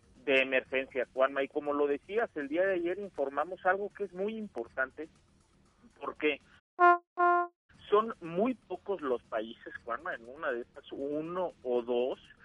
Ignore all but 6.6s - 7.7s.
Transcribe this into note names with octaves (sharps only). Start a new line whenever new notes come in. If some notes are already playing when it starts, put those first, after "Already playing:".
F4
F4